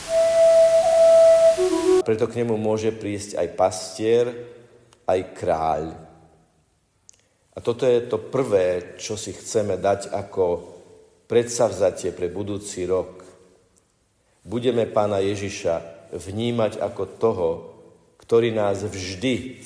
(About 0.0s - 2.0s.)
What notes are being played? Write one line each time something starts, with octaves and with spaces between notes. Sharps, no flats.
E5
F#5
E5
F#4
E4
F#4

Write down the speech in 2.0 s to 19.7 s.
preto k nemu môže prísť aj pastier, aj kráľ. A toto je to prvé, čo si chceme dať ako predsavzatie pre budúci rok. Budeme pána Ježiša vnímať ako toho, ktorý nás vždy,